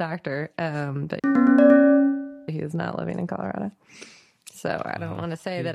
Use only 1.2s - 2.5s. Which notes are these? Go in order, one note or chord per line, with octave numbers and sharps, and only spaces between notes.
C#4
B3
C#4
D5
C#4